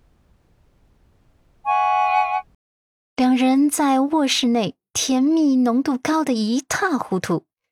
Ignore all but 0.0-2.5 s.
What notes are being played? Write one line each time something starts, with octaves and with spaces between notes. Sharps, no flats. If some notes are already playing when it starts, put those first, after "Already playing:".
E5 F#5 G#5 C#6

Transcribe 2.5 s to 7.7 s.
两人在卧室内甜蜜浓度高的一塌糊涂，